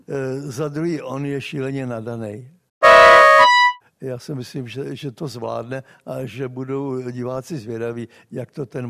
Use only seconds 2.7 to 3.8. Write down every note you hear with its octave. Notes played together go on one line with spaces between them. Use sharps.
F4 B4 C#5 D#5 E5
B5